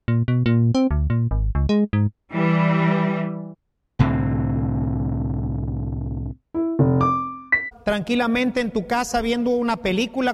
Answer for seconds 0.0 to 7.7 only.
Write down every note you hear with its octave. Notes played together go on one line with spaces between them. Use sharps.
A#2
B2
A#2
C4
D2
A#2
G#1
C#2
G#3
G#2
E3 G3
C2 A2 D3 C4
E4
F1
D6
B6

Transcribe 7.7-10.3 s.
tranquilamente en tu casa viendo una película